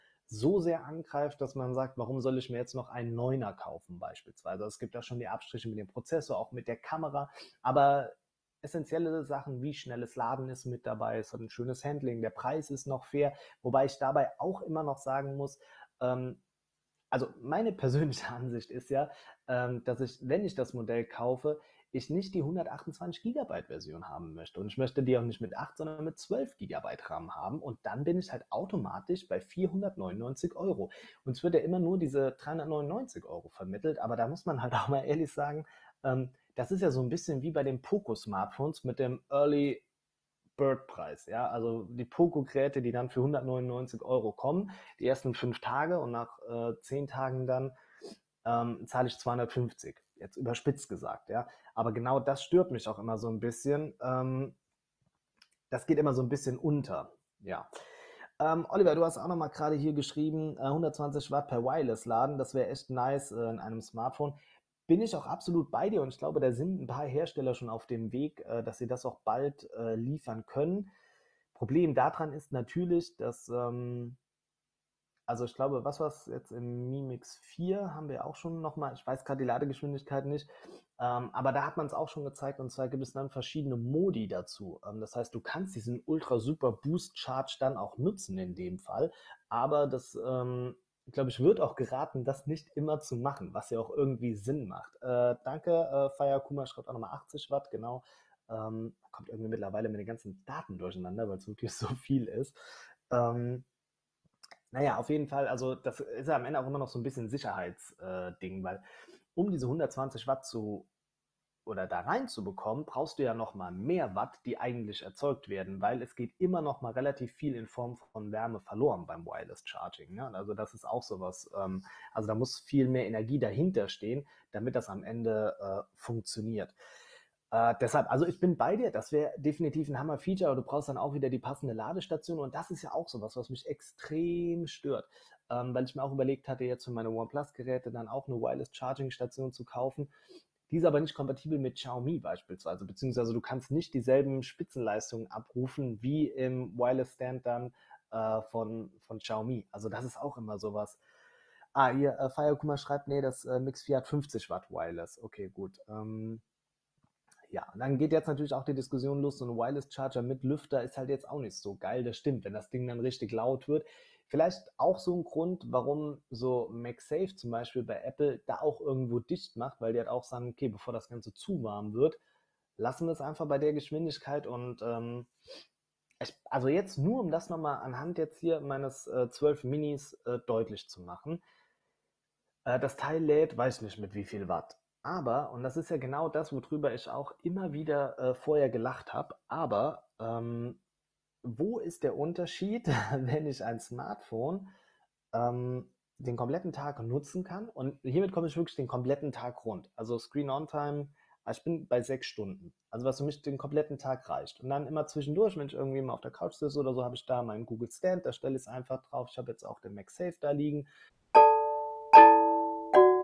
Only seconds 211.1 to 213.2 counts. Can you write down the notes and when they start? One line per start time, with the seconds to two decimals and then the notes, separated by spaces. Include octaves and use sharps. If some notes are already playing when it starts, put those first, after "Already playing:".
211.35 A4 D5 A5
212.13 E4 A4 D5 A5
212.94 F#4 D5 F#5